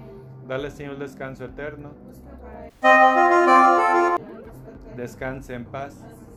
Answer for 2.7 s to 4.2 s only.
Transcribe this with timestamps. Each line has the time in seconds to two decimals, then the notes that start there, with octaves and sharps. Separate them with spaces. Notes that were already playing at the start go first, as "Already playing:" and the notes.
2.84 C4 D#5
3.00 C4
3.16 F4
3.30 F4
3.47 C4 D5
3.63 F4
3.77 A4
3.93 F4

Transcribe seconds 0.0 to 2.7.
Dale, Señor, descanso eterno.